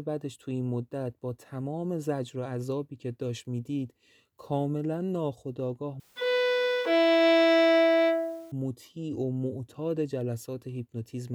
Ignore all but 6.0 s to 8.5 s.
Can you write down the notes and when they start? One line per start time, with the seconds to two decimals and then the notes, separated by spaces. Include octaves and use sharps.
6.19 B4
6.88 E4